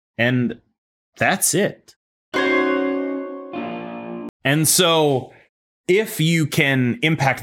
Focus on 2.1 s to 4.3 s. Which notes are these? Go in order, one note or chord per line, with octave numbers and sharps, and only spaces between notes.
C#4 D#4 F#4 C5 C#5 D#5
A#3 D4 F4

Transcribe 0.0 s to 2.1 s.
And that's it.